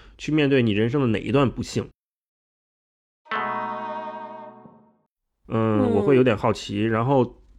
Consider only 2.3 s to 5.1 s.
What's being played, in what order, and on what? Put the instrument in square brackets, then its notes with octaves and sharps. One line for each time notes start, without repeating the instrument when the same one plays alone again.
[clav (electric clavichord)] B2 G#3 A3 [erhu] D#4